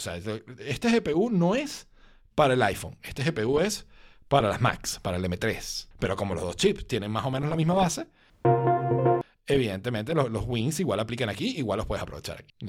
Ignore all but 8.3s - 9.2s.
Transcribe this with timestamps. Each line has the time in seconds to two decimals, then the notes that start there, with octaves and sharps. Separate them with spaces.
8.45 C3 F4 A#4
8.67 F4
8.90 C3 A#4
8.98 C5
9.05 F4 A#4